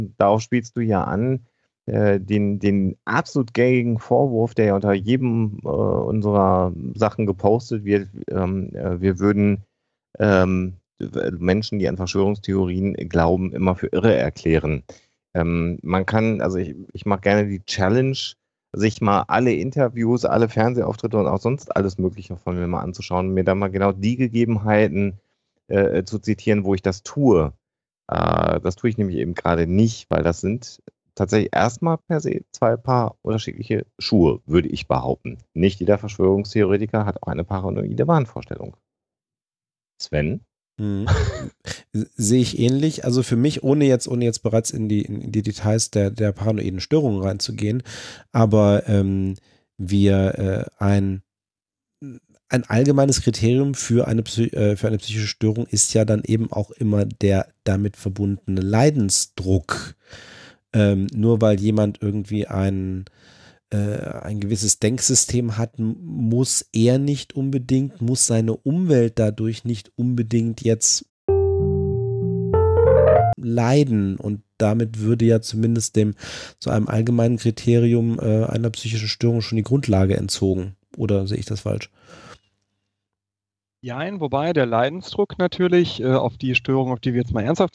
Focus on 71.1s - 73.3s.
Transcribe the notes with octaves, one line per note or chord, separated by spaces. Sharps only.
F2 G4
D3 G3
A#2
F3
F2 A4
A#4
C3 F3 C5
D5
D#5
A2 F5